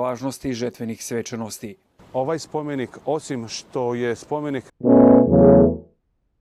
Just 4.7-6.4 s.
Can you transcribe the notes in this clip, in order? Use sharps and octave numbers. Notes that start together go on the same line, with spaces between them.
B2 A3 C#4
E2 C#3 F#3 A3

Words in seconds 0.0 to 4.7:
važnosti žetvenih svečanosti. Ovaj spomenik, osim što je spomenik